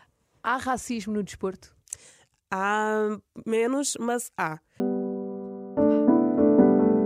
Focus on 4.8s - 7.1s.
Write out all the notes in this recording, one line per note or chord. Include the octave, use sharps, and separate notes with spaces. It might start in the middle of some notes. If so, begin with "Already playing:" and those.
Already playing: G3 B3
A3 D4
B3 E4
A3 D4
G3 B3
A3